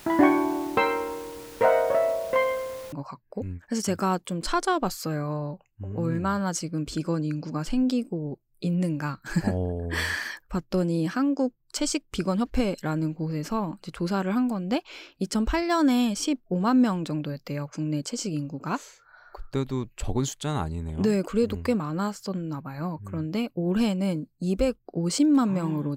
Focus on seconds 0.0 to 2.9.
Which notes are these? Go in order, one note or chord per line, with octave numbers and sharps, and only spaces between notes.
E4 B5
D4 F#4 F#5 G5 C#6
A#4 C#5 G5 C6 E6
A#4 C5 D#5 E5 F#5
C#5 E5
C5 C6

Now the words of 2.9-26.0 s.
것 같고, 음. 그래서 제가 좀 찾아봤어요. 음. 얼마나 지금 비건 인구가 생기고 있는가. 어. 봤더니 한국 채식 비건 협회라는 곳에서 조사를 한 건데 2008년에 15만 명 정도였대요. 국내 채식 인구가. 그때도 적은 숫자는 아니네요. 네, 그래도 음. 꽤 많았었나 봐요. 음. 그런데 올해는 250만 아. 명으로